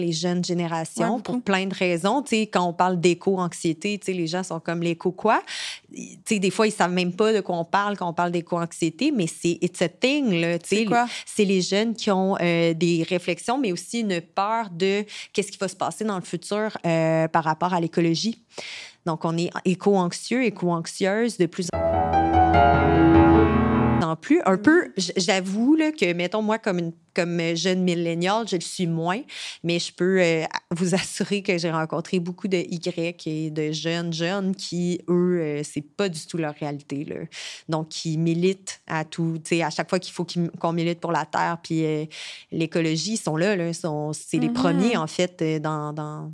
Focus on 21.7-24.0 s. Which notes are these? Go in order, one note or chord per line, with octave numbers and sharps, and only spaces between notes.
E2 E5
E2 F#5
E3 G5
E2 F#5
E2 F5
C#3
E3
E2
A3
B2
B2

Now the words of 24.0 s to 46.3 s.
en plus. Un mm. peu, j'avoue que, mettons, moi, comme une comme jeune millénial, je le suis moins, mais je peux euh, vous assurer que j'ai rencontré beaucoup de Y et de jeunes jeunes qui, eux, euh, c'est pas du tout leur réalité. Là. Donc, qui militent à tout, tu sais, à chaque fois qu'il faut qu'on milite pour la Terre, puis euh, l'écologie, ils sont là, là sont, c'est les mm-hmm. premiers, en fait, dans, dans,